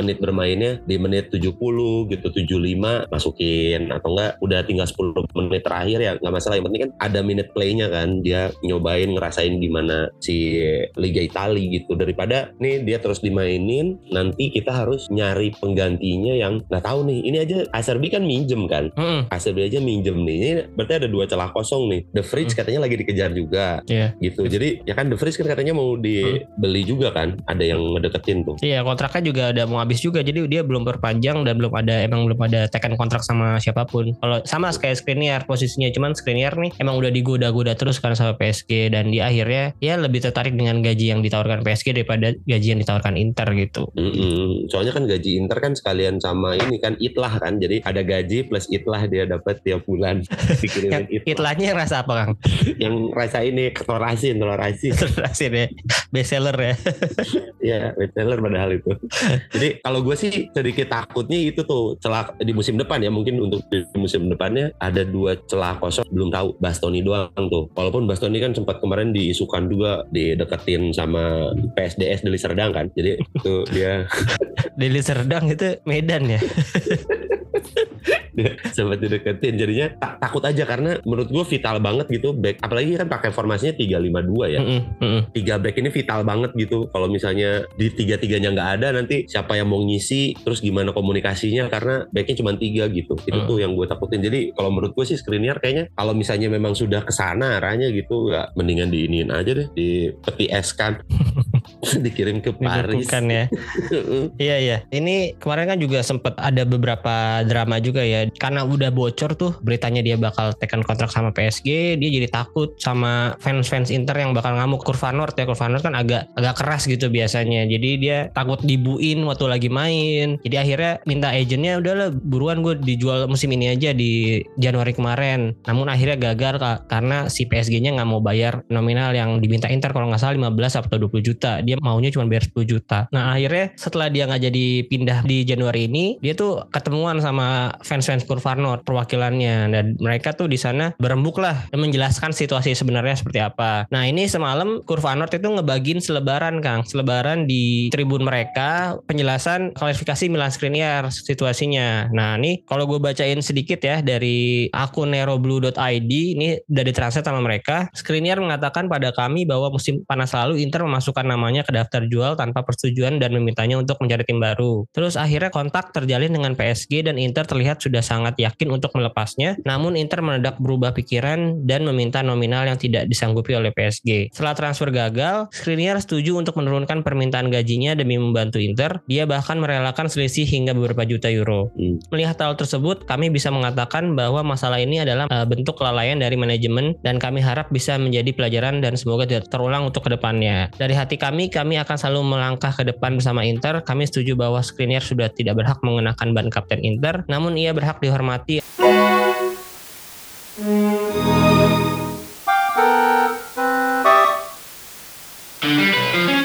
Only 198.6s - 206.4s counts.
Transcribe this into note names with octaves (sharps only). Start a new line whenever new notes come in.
G#3 F#4 B4 F7
G#3
E2 B2 G#3 D#4 D#6
F5 G5 D6
B3 A4 A#4 F#5 G5
C4 B4
G4 D5 E5 C#6 D#6
D3
G3
B1 B4
F3
C#4